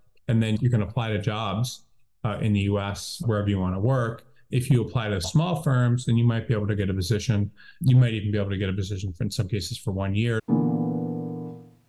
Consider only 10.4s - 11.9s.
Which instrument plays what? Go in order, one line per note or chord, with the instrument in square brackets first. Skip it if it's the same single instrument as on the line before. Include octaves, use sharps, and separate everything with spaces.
[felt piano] A#2 D3 E3 A#3 B3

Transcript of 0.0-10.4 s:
and then you can apply to jobs uh, in the US, wherever you want to work if you apply to small firms, then you might be able to get a position. You might even be able to get a position for, in some cases for one year.